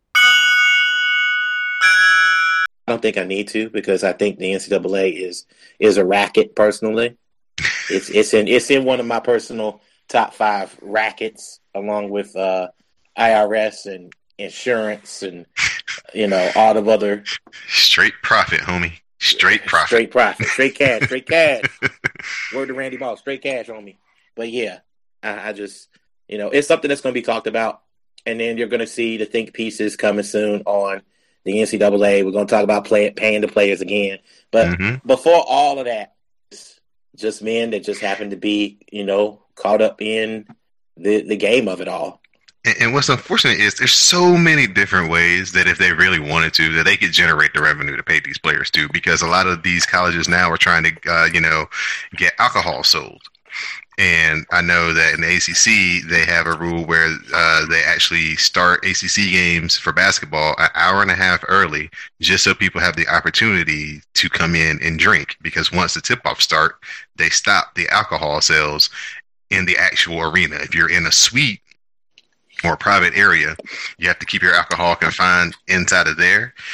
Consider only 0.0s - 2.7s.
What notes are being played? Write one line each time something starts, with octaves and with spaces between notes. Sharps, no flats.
D#6 F#6 C#7 F#7
E6 F#6 G#6 D7